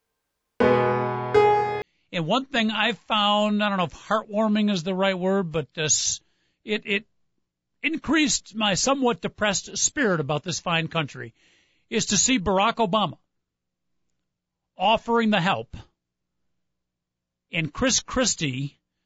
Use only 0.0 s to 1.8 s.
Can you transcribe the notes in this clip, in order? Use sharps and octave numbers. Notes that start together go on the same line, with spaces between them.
B2 G#3 B3
G#4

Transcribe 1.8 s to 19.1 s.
And one thing I've found, I don't know if heartwarming is the right word, but uh, it, it increased my somewhat depressed spirit about this fine country, is to see Barack Obama offering the help and Chris Christie,